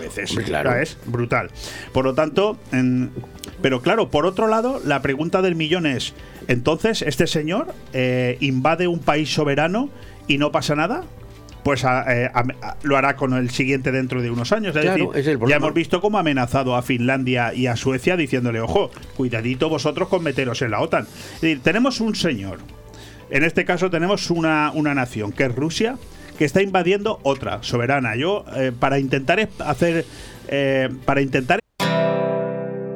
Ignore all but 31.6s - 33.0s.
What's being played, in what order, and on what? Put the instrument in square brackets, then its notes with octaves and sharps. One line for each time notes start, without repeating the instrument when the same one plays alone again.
[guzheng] C3 E3 G3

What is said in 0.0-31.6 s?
veces. Claro. O sea, es brutal. Por lo tanto, en- pero claro, por otro lado, la pregunta del millón es: entonces, ¿este señor eh, invade un país soberano y no pasa nada? Pues a- eh, a- a- lo hará con el siguiente dentro de unos años. Es Claro, decir, ese es el ya hemos visto cómo ha amenazado a Finlandia y a Suecia diciéndole, ojo, cuidadito vosotros con meteros en la OTAN. Es decir, tenemos un señor, en este caso tenemos una, una nación, que es Rusia, que está invadiendo otra, soberana. Yo, eh, para intentar hacer... eh, para intentar